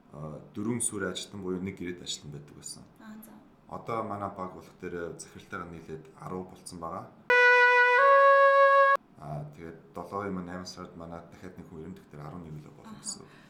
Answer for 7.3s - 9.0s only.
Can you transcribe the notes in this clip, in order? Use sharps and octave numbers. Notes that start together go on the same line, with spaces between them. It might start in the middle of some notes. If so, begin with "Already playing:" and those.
Already playing: B4
C#5